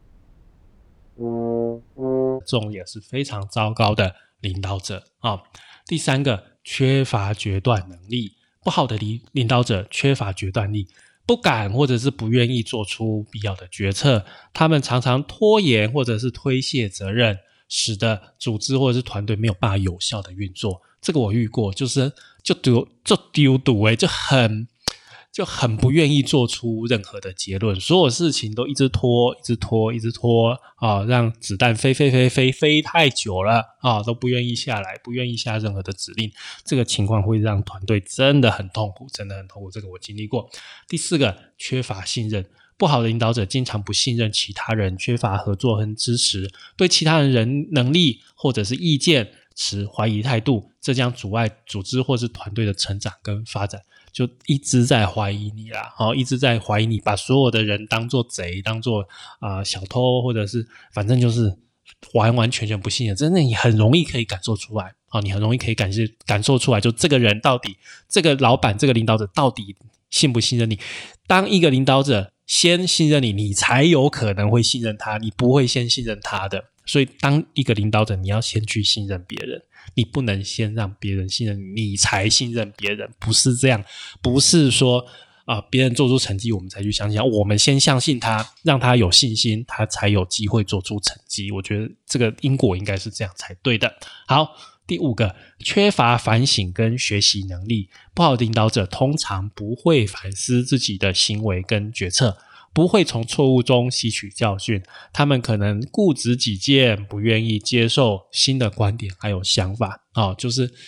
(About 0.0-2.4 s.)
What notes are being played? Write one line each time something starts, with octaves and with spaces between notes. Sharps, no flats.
A#2
C3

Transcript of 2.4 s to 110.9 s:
这种也是非常糟糕的领导者啊。第三个，缺乏决断能力，不好的领领导者缺乏决断力，不敢或者是不愿意做出必要的决策，他们常常拖延或者是推卸责任，使得组织或者是团队没有办法有效的运作。这个我遇过，就是就丢就丢赌诶，就很。就很不愿意做出任何的结论，所有事情都一直拖，一直拖，一直拖啊，让子弹飞飞飞飞飞太久了啊，都不愿意下来，不愿意下任何的指令。这个情况会让团队真的很痛苦，真的很痛苦。这个我经历过。第四个，缺乏信任，不好的领导者经常不信任其他人，缺乏合作和支持，对其他人人能力或者是意见持怀疑态度，这将阻碍组织或是团队的成长跟发展。就一直在怀疑你啦，哦，一直在怀疑你，把所有的人当做贼，当做啊小偷，或者是反正就是完完全全不信任。真的，你很容易可以感受出来，哦，你很容易可以感受感受出来，就这个人到底，这个老板，这个领导者到底信不信任你？当一个领导者先信任你，你才有可能会信任他，你不会先信任他的。所以，当一个领导者，你要先去信任别人，你不能先让别人信任你才信任别人，不是这样，不是说啊，别人做出成绩我们才去相信，我们先相信他，让他有信心，他才有机会做出成绩。我觉得这个因果应该是这样才对的。好，第五个，缺乏反省跟学习能力，不好的领导者通常不会反思自己的行为跟决策。不会从错误中吸取教训，他们可能固执己见，不愿意接受新的观点还有想法啊，就是